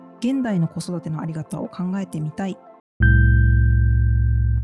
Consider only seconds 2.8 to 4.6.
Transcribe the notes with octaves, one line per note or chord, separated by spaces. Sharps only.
C2 A2 G6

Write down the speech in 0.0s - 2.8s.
現代の子育てのあり方を考えてみたい